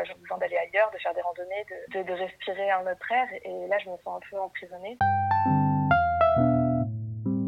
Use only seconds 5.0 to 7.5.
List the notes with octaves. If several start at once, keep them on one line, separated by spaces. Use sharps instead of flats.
G2 G5
A5
D3 G3 C4
E2 F5
E5
B2 B3 D4
A2
G3 C4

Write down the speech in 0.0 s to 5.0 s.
J'ai besoin d'aller ailleurs, de faire des randonnées, de, de, respirer un autre air. Et là, je me sens un peu emprisonnée.